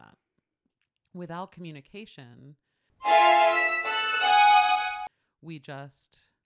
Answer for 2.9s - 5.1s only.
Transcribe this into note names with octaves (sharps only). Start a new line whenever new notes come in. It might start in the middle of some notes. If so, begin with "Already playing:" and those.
F4 A4 E5 F5 G#5 C6
E6 B6
A4 E6 F#6
F#5 G#5 D#6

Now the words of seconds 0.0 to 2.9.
that. Without communication,